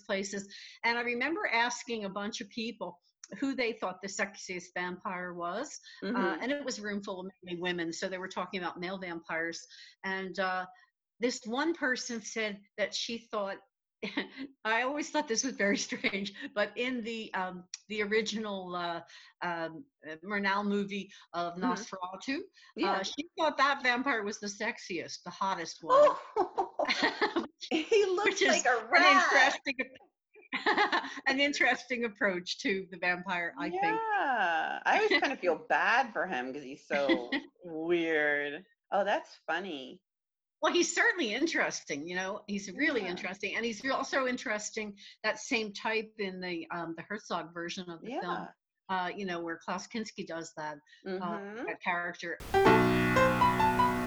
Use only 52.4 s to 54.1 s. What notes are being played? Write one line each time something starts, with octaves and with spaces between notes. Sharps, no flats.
G4
B1 B2 A4
C5
B5
A5
B5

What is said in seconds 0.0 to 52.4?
places. And I remember asking a bunch of people, who they thought the sexiest vampire was, uh, mm-hmm. uh, and it was a room full of mainly women, so they were talking about male vampires. And uh, this one person said that she thought. I always thought this was very strange, but in the um, the original uh, um, Murnau movie of mm-hmm. Nosferatu, uh, yeah. she thought that vampire was the sexiest, the hottest one. Oh. he looks like a rat. an interesting approach to the vampire, I yeah. think. Yeah. I always kind of feel bad for him because he's so weird. Oh, that's funny. Well, he's certainly interesting. You know, he's really yeah. interesting, and he's also interesting. That same type in the um, the Herzog version of the yeah. film uh, you know, where Klaus Kinski does that, uh, mm-hmm. uh, that character.